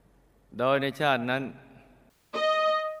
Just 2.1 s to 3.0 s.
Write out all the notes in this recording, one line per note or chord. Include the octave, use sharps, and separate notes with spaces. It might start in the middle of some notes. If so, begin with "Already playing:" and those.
D#5